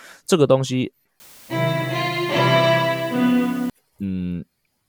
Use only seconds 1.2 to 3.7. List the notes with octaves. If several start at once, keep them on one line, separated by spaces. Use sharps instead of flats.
C3 D#3 F#3 E4
F4
C3 E3 G3 E4
C#3 F3 B3